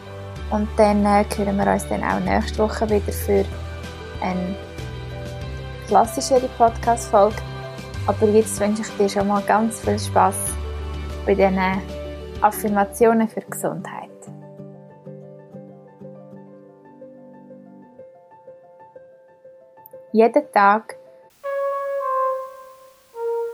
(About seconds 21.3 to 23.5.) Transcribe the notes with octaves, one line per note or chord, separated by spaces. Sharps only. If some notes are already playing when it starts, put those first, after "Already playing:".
C#5
C#5
C5
A#4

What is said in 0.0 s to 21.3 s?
Und dann äh, hören wir uns dann auch nächste Woche wieder für eine klassischere Podcast-Folge. Aber jetzt wünsche ich dir schon mal ganz viel Spaß bei diesen Affirmationen für Gesundheit. Jeden Tag